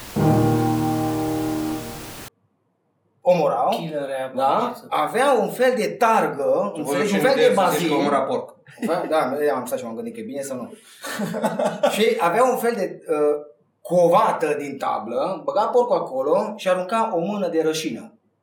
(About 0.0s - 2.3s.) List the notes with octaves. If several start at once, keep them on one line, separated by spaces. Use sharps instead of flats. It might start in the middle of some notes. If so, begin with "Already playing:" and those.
D#2 A#2 D#3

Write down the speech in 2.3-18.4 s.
omorau, Killer da, avea un fel de targă, înțelegi, un fel de bazin. un raport. Da, da, eu am stat și m-am gândit că e bine sau nu. și avea un fel de uh, covată din tablă, băga porcul acolo și arunca o mână de rășină.